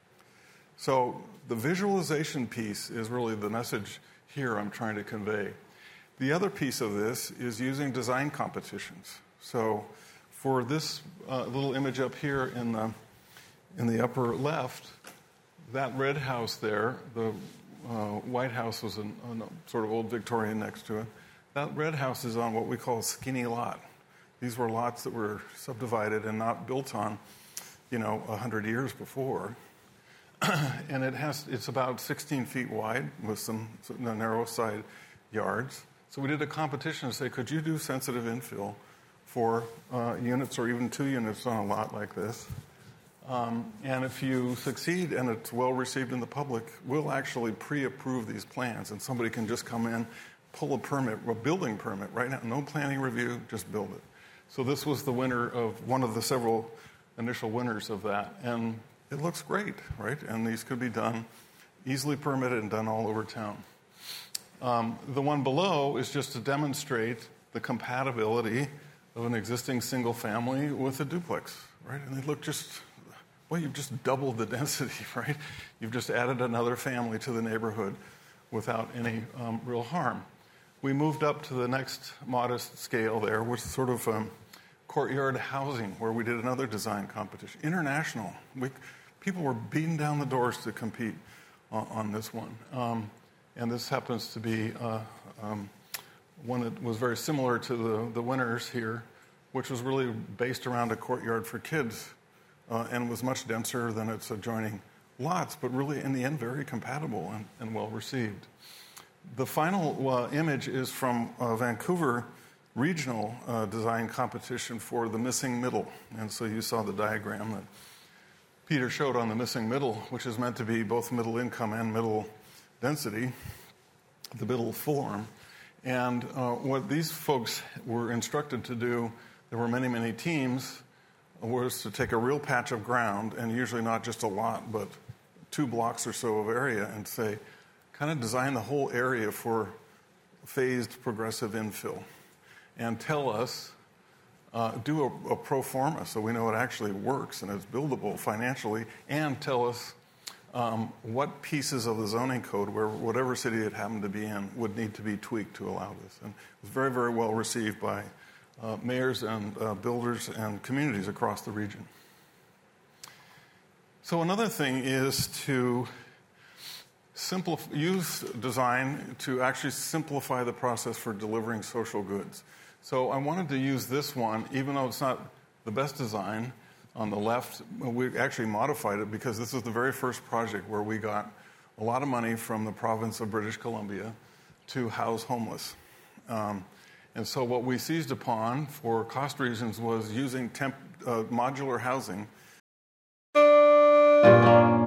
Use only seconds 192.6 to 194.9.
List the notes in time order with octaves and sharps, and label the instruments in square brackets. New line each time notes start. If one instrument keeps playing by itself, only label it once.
[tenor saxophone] D4
[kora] G2 A#2 F4
A#3 C#4